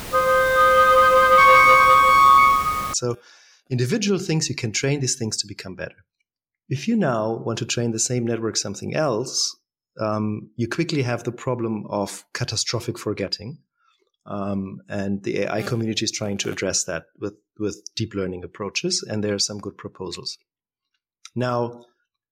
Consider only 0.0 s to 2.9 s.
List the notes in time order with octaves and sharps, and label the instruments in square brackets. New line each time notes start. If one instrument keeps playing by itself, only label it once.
[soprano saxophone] C5 [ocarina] D#6
[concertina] C#6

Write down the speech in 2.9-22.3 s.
So individual things, you can train these things to become better. If you now want to train the same network something else, um, you quickly have the problem of catastrophic forgetting. Um, and the AI community is trying to address that with, with deep learning approaches, and there are some good proposals. Now,